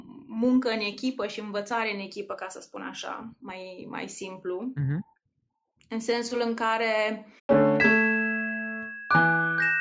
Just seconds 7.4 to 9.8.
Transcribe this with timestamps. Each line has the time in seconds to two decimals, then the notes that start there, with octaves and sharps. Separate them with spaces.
7.49 D3 A3 C#4
7.80 A3 G#6 B6 E7
9.11 E3 D6 F#6
9.58 G6 A#6 E7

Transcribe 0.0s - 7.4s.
muncă în echipă și învățare în echipă, ca să spun așa, mai, mai simplu. Uh-huh. În sensul în care